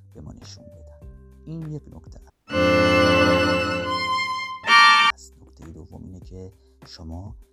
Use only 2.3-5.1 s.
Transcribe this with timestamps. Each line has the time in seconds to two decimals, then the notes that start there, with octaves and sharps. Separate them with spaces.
2.52 F2 G#2 D4 C5 E6 F#6
3.84 C6
4.66 A5 A#5 C#6 D6 F6 G6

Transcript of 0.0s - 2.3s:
به ما نشون بدن. این یک نکته